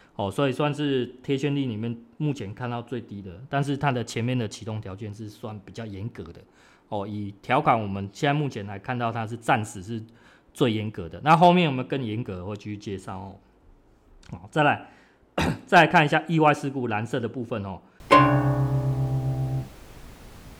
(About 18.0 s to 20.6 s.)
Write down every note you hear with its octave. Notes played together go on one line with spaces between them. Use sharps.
C2 C#3 D4 C#5 C6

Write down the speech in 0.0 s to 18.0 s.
哦，所以算是贴现率里面目前看到最低的，但是它的前面的启动条件是算比较严格的。哦，以条款我们现在目前来看到它是暂时是最严格的，那后面我们更严格会继续介绍哦。好，再来再看一下意外事故蓝色的部分哦，